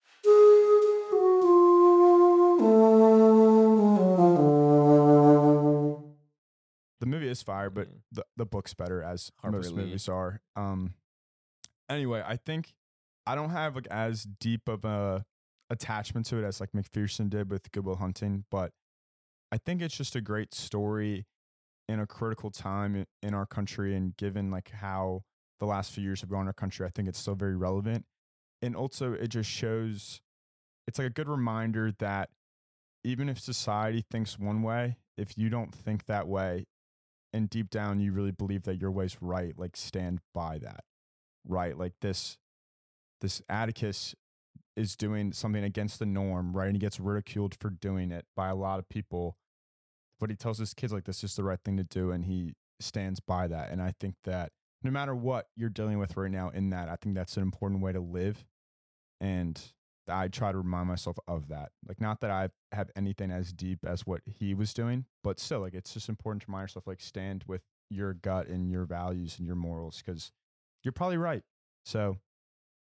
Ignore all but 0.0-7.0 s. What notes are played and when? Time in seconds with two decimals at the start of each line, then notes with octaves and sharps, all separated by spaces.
0.25 G#4
0.83 G#4
1.12 F#4
1.42 F4
2.60 A3
3.77 G#3
3.96 F#3
4.17 F3
4.36 D3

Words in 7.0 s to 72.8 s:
the movie is fire, but Mhm. the, the book's better as Harper most Lee. movies are. Um anyway, I think I don't have like as deep of a attachment to it as like McPherson did with Good Will Hunting, but I think it's just a great story in a critical time in our country and given like how the last few years have gone in our country, I think it's still very relevant. And also it just shows it's like a good reminder that even if society thinks one way, if you don't think that way and deep down you really believe that your way's right, like stand by that. Right? Like this this Atticus is doing something against the norm, right? And he gets ridiculed for doing it by a lot of people. But he tells his kids like this is the right thing to do and he stands by that. And I think that no matter what you're dealing with right now in that, I think that's an important way to live. And I try to remind myself of that. Like, not that I have anything as deep as what he was doing, but still, like, it's just important to remind yourself, like, stand with your gut and your values and your morals because you're probably right. So,